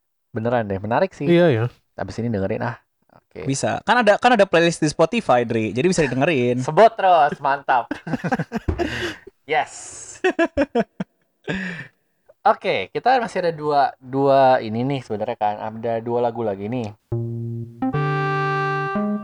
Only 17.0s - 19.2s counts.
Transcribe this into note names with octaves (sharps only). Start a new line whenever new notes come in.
A#2
C4
D3 G4
G#3